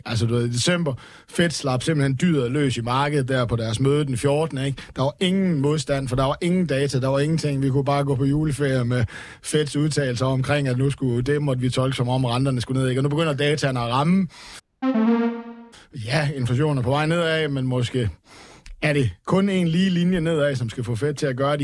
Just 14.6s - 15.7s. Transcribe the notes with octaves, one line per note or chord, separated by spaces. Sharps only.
C4
A3
A#3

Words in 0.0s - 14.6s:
Altså, du ved, i december, Fed slap simpelthen dyret løs i markedet der på deres møde den 14. Ikke? Der var ingen modstand, for der var ingen data, der var ingenting. Vi kunne bare gå på juleferie med Feds udtalelser omkring, at nu skulle det måtte vi tolke som om renterne skulle ned. Ikke? Og nu begynder dataen at ramme.